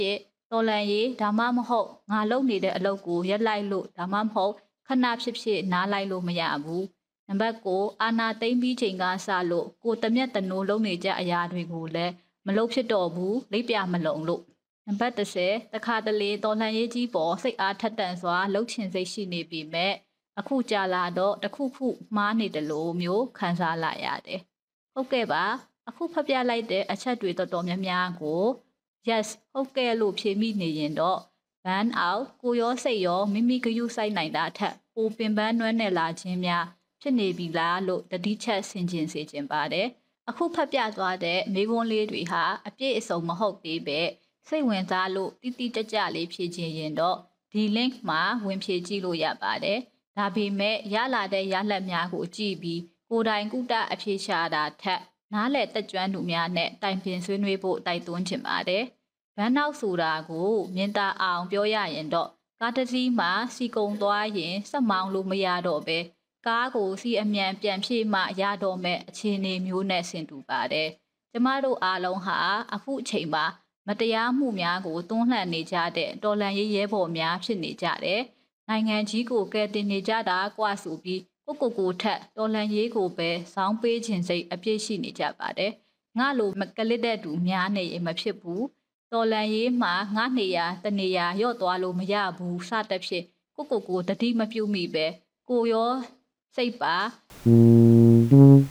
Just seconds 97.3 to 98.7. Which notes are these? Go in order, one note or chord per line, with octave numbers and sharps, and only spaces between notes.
A#2
C#3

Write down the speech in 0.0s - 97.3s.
10တော်လန်ရေးဒါမှမဟုတ်ငါလုပ်နေတဲ့အလုပ်ကိုရက်လိုက်လို့ဒါမှမဟုတ် ခဏဖြစ်ဖြစ်နားလိုက်လို့မရဘူး နံပါတ်9အာနာသိမ့်ပြီးချိန်ကစလို့ကိုတမျက်တနိုးလုံးနေကြအရာတွေကိုလည်း မလုပ်ဖြစ်တော့ဘူးလိပ်ပြမလုံလို့ နံပါတ်30တခါတလေတော်လှန်ရေးကြီးပေါ်စိတ်အားထက်သန်စွာလှုပ်ချင်စိတ်ရှိနေပြီမဲ့ အခုကြာလာတော့တခုခုမှားနေတယ်လို့မျိုးခံစားလာရတယ်ဟုတ်ကဲ့ပါအခုဖပြလိုက်တဲ့အချက်တွေတော်တော်များများကို yes ဟုတ်ကဲ့လို့ဖြေမိနေရင်တော့ ban out ကိုရောစိတ်ရောမိမိဂယုစိုက်နိုင်တာထက်ပိုပင်ပန်းနွမ်းနယ်လာခြင်းများ ဖြစ်နေပြီလားလို့တတိချက်ဆင်ခြင်စေခြင်းပါတယ်အခုဖတ်ပြသွားတဲ့မိကွန်းလေးတွေဟာအပြည့်အစုံမဟုတ်သေးပဲစိတ်ဝင်စားလို့တိတိကျကျလေးဖြည့်ခြင်းရင်တော့ ဒီ link မှာဝင်ဖြည့်ကြည့်လို့ရပါတယ်။ ဒါပေမဲ့ရလာတဲ့ရလဒ်များကိုကြည့်ပြီးကိုယ်တိုင်ကုတအဖြေရှာတာထက်နားလည်တက်ကြွသူများနဲ့တိုင်ပင်ဆွေးနွေးဖို့တိုက်တွန်းချင်ပါတယ်။ဘန်းနောက်ဆိုတာကိုမြင်သာအောင်ပြောရရင်တော့ကားတစ်စီးမှာစီကုံသွားရင်စက်မောင်းလို့မရတော့ပဲကားကိုစီအမြန်ပြန်ဖြည့်မှရတော့မဲ့အခြေအနေမျိုးနဲ့ဆင်တူပါတယ်။ကျမတို့အားလုံးဟာအခုအချိန်မှာမတရားမှုများကိုတွန်းလှန်နေကြတဲ့တော်လန်ရေးရဲဘော်များဖြစ်နေကြတယ်။နိုင်ငံကြီးကိုကယ်တင်နေကြတာကွာဆိုပြီးကိုကိုကိုထက်တော်လန်ရေးကိုပဲစောင်းပေးခြင်းစိတ်အပြည့်ရှိနေကြပါတယ်ငါလိုမကလစ်တဲ့သူများနေရင်မဖြစ်ဘူးတော်လန်ရေးမှာငါနေရတနေရရော့သွားလို့မရဘူးစတဲ့ဖြစ်ကိုကိုကိုတတိမပြုတ်မိပဲကိုရောစိတ်ပါ